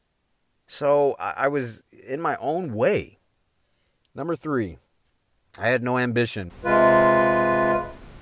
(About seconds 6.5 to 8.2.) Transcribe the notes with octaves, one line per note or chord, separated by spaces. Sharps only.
C3 G#3 F4 B4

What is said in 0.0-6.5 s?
So I was in my own way. Number three, I had no ambition.